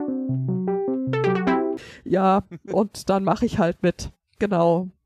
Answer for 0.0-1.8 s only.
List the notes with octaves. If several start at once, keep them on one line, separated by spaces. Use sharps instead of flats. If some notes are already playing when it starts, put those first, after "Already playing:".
Already playing: D4 F#4
C4
C3
F#3
G4
C4
C3
A4
F#3 G4
F#4
C4 E4 G4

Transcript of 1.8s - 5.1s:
Ja, und dann mache ich halt mit. Genau.